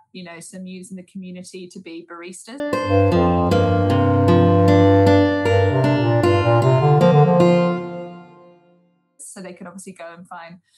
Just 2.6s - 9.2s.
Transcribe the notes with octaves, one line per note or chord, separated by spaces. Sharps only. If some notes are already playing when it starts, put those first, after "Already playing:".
Already playing: D4
C5
G2
F2 F3
G2 A#3
C3
F3
D4
D4
G2 A#4
C3
D4
A#2
G2 F4
A#2
C3 F4
D3
F3 A#3
D3
F3
F4